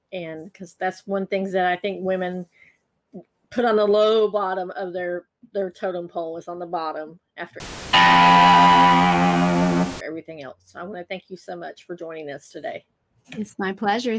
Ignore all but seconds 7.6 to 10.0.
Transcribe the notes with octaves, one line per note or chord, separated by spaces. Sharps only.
F2 B5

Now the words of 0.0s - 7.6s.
And because that's one thing that I think women put on the low bottom of their their totem pole is on the bottom after